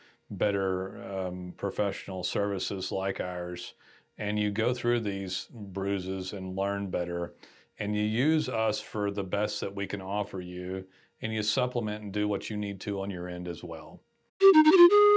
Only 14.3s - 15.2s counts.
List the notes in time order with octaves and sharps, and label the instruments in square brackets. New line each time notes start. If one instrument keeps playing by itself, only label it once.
[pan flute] G4
D#4
D#4
G4
F4
G#4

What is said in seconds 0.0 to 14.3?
better um, professional services like ours, and you go through these bruises and learn better, and you use us for the best that we can offer you, and you supplement and do what you need to on your end as well.